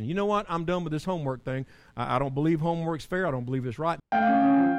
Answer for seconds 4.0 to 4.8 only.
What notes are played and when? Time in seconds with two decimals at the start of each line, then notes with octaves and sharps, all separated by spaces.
4.12 A3 F5 G5
4.27 C#4
4.42 C#4
4.57 F3